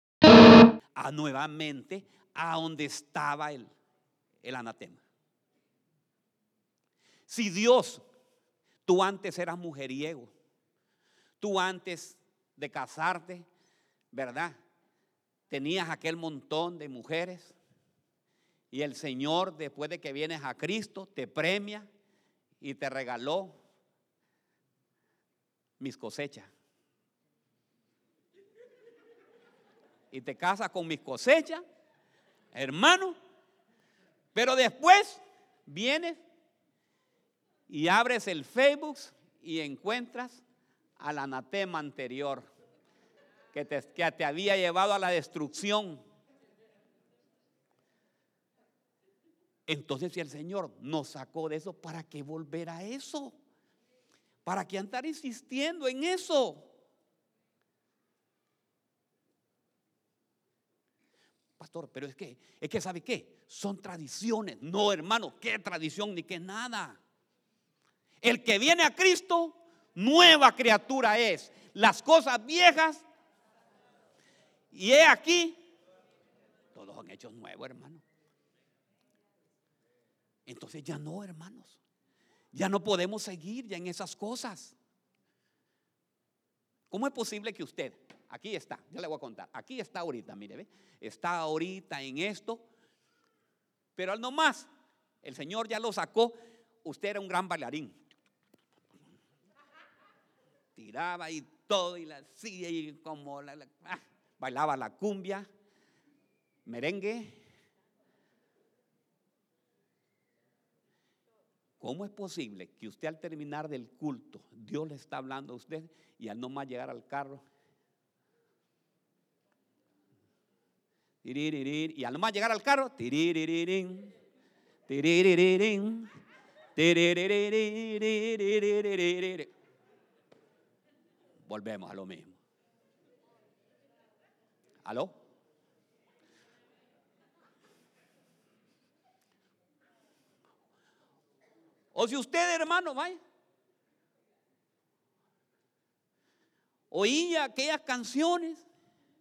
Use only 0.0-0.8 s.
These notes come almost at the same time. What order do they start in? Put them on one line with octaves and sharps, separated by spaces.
D#4 A3 A#3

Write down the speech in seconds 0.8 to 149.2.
a nuevamente a donde estaba el, el anatema? Si Dios, tú antes eras mujeriego, tú antes de casarte, ¿verdad? tenías aquel montón de mujeres y el Señor, después de que vienes a Cristo, te premia y te regaló mis cosechas. Y te casas con mis cosechas, hermano. Pero después vienes y abres el Facebook y encuentras al anatema anterior que te, que te había llevado a la destrucción. Entonces, si el Señor nos sacó de eso, ¿para qué volver a eso? ¿Para qué andar insistiendo en eso? Pastor, pero es que, es que, ¿sabe qué? Son tradiciones. No, hermano, ¿qué tradición ni qué nada? El que viene a Cristo, nueva criatura es. Las cosas viejas y he aquí, todos son hechos nuevos, hermano. Entonces ya no, hermanos. Ya no podemos seguir ya en esas cosas. ¿Cómo es posible que usted, aquí está, ya le voy a contar, aquí está ahorita, mire, ¿ve? está ahorita en esto, pero al no más, el Señor ya lo sacó, usted era un gran bailarín. Tiraba y todo y la hacía y como ah, bailaba la cumbia, merengue. ¿Cómo es posible que usted al terminar del culto, Dios le está hablando a usted y al no más llegar al carro, y al no más llegar al carro, Volvemos a lo mismo. ¿Aló? O si usted, hermano, vaya. Oía aquellas canciones